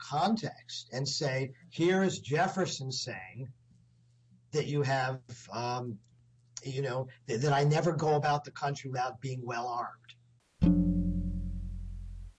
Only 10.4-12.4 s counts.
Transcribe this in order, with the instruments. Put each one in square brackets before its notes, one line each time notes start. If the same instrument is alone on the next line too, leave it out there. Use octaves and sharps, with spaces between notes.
[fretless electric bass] F1 F3 F#3 D4